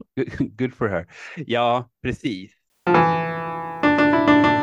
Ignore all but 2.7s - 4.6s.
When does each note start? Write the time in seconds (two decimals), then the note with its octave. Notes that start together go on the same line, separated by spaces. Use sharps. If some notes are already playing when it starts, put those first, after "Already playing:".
2.87 F3
2.94 E3
3.83 D4
3.98 D4
4.13 E4
4.28 D4
4.44 D4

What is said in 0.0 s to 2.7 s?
Good for her. Ja, precis.